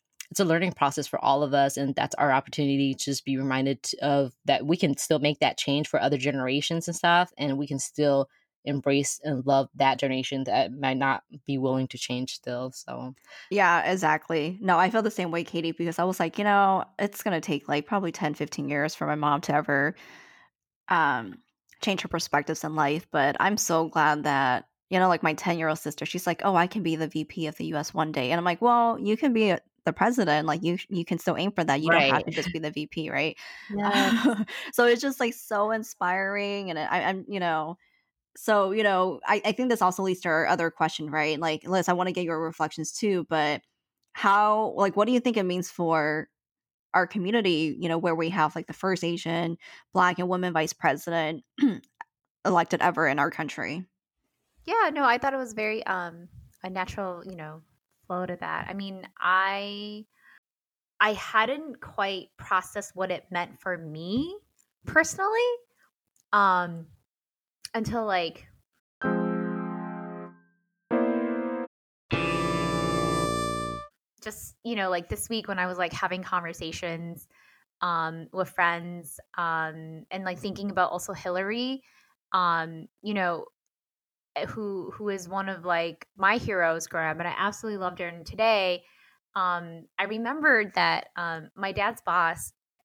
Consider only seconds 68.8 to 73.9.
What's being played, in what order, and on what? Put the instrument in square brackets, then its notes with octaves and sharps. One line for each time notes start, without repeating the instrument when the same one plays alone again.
[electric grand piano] F3 G#3 C4 E6 G6
A#3 B3 E4 B4 C5 D5
[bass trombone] A#1 [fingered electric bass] A#2 C#3 F3 [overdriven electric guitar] E3 [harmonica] D5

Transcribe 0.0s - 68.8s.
it's a learning process for all of us, and that's our opportunity to just be reminded of that we can still make that change for other generations and stuff, and we can still embrace and love that generation that might not be willing to change still. So, yeah, exactly. No, I feel the same way, Katie, because I was like, you know, it's going to take like probably 10, 15 years for my mom to ever um, change her perspectives in life. But I'm so glad that, you know, like my 10 year old sister, she's like, oh, I can be the VP of the US one day. And I'm like, well, you can be the president like you you can still aim for that you right. don't have to just be the vp right yeah. so it's just like so inspiring and I, i'm you know so you know I, I think this also leads to our other question right? Like liz i want to get your reflections too but how like what do you think it means for our community you know where we have like the first asian black and woman vice president elected ever in our country? Yeah no i thought it was very um a natural you know flow to that. I mean i i hadn't quite processed what it meant for me personally um until like